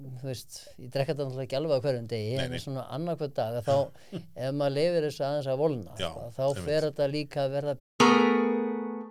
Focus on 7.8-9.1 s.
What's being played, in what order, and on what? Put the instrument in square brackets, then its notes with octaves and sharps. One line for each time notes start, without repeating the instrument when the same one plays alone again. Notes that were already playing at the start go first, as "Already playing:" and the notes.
[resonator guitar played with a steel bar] A3 B3 G#4 A#4